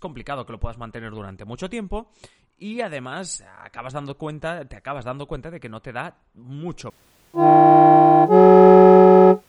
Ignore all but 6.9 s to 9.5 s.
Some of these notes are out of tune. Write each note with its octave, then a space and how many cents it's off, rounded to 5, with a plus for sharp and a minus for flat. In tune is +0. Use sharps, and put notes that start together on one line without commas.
D#3 +0 F4 -40
F#3 +10 G#4 +30